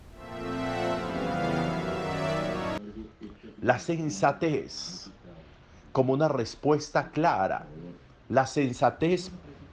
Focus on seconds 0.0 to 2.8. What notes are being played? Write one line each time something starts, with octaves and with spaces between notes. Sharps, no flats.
A#2 F3 A3 C4 E5
F#5
F2 C#3 E3 G3 B3 F5
F#2 D#3 F#3 E5
D5
A2 F3 A#3 D#4 C#5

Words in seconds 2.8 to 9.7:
La sensatez como una respuesta clara, la sensatez